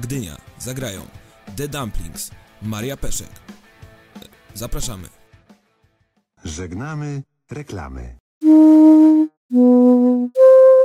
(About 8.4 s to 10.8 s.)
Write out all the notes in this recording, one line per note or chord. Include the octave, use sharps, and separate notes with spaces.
D#4
B3
C5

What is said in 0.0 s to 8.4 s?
Gdynia. Zagrają The Dumplings, Maria Peszek. Zapraszamy. Żegnamy reklamy.